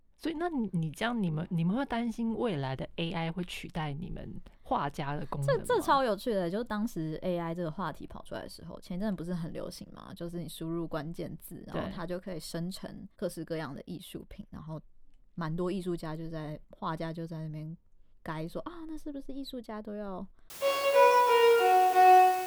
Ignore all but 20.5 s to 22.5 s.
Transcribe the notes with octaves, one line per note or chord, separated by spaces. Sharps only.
C#5
B4
A#4
F#4
F#4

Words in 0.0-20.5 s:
所以，那你你这样，你们你们会担心未来的 AI 会取代你们画家的功能吗？这这超有趣的，就是当时 AI 这个话题跑出来的时候，前阵不是很流行嘛？就是你输入关键字，然后它就可以生成各式各样的艺术品，然后蛮多艺术家就在画家就在那边该说啊，那是不是艺术家都要